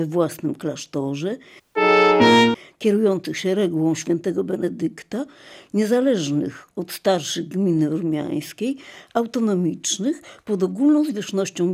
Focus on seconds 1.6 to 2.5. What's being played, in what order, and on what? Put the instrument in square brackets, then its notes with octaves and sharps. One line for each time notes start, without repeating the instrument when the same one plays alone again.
[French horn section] F#3 D#4 G#4 [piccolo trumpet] A4
[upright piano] A#2 [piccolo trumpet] A#4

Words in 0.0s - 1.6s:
własnym klasztorze,